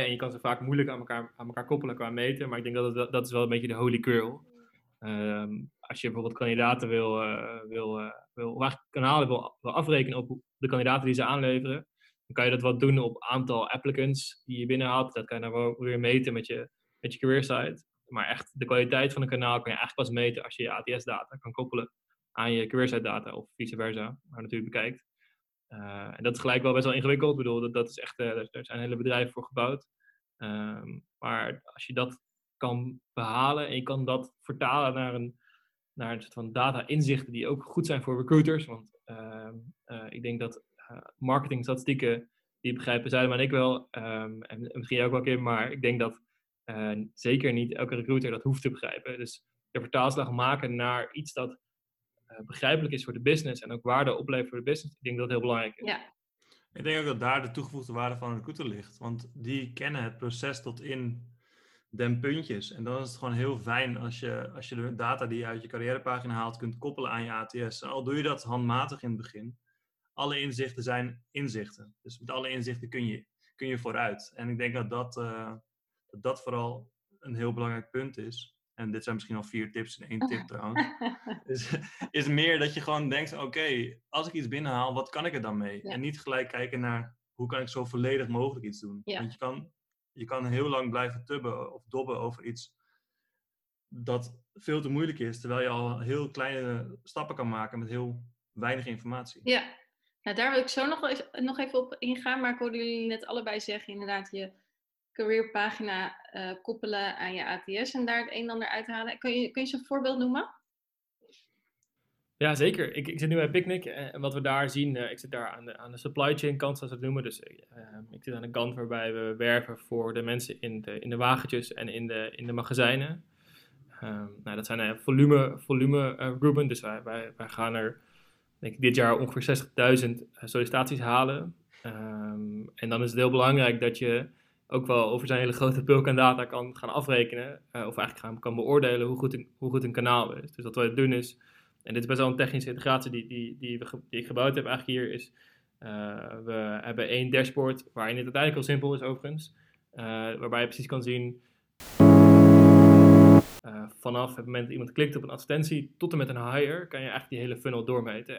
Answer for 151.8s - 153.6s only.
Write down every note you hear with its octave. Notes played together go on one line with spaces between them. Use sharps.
G#2 E3 C#4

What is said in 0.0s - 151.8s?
En je kan ze vaak moeilijk aan elkaar, aan elkaar koppelen qua meten. Maar ik denk dat het, dat is wel een beetje de holy grail. Um, als je bijvoorbeeld kandidaten wil, wil, wil, eigenlijk kanalen wil, wil afrekenen op de kandidaten die ze aanleveren, kan je dat wat doen op aantal applicants die je binnenhaalt. Dat kan je dan wel weer meten met je, met je career site. Maar echt de kwaliteit van een kanaal kan je eigenlijk pas meten als je je ATS-data kan koppelen aan je career site data of vice versa, maar natuurlijk bekijkt. Uh, en dat is gelijk wel best wel ingewikkeld. Ik bedoel, dat, dat is echt, er zijn hele bedrijven voor gebouwd. Um, maar als je dat kan behalen en je kan dat vertalen naar een, naar een soort van data-inzichten die ook goed zijn voor recruiters. Want uh, ik denk dat eh, marketingstatistieken, die begrijpen Zuidman en ik wel. Um, en, misschien jij ook wel een keer, maar ik denk dat uh, zeker niet elke recruiter dat hoeft te begrijpen. Dus de vertaalslag maken naar iets dat uh, begrijpelijk is voor de business en ook waarde oplevert voor de business, ik denk dat dat heel belangrijk is. Ja. Ik denk ook dat daar de toegevoegde waarde van een recruiter ligt. Want die kennen het proces tot in den puntjes. En dan is het gewoon heel fijn als je, als je de data die je uit je carrièrepagina haalt kunt koppelen aan je ATS. En al doe je dat handmatig in het begin, alle inzichten zijn inzichten. Dus met alle inzichten kun je, kun je vooruit. En ik denk dat dat, uh, dat dat vooral een heel belangrijk punt is. En dit zijn misschien al vier tips in één tip trouwens. is, is meer dat je gewoon denkt, oké, als ik iets binnenhaal, wat kan ik er dan mee? En niet gelijk kijken naar, hoe kan ik zo volledig mogelijk iets doen? Ja. Want je kan, je kan heel lang blijven tubben of dobben over iets dat veel te moeilijk is. Terwijl je al heel kleine stappen kan maken met heel weinig informatie. Ja, nou, daar wil ik zo nog, nog even op ingaan. Maar ik hoorde jullie net allebei zeggen, inderdaad, je careerpagina uh, koppelen aan je ATS en daar het een en ander uithalen. Kun je, kun je zo'n voorbeeld noemen? Ja, zeker. Ik, ik zit nu bij Picnic en wat we daar zien, uh, ik zit daar aan de, aan de supply chain kant, zoals we het noemen. Dus ik zit aan de kant waarbij we werven voor de mensen in de, in de wagentjes en in de, in de magazijnen. Um, nou, dat zijn volume, volume groepen, dus wij, wij, wij gaan er denk ik, dit jaar ongeveer 60.000 eh, sollicitaties halen. Um, en dan is het heel belangrijk dat je ook wel over zijn hele grote bulk aan data kan gaan afrekenen. Uh, of eigenlijk gaan, kan beoordelen hoe goed, een, hoe goed een kanaal is. Dus wat we doen is, en dit is best wel een technische integratie die, die, die, we, die ik gebouwd heb eigenlijk hier, is uh, we hebben één dashboard waarin het uiteindelijk al simpel is overigens. Waarbij je precies kan zien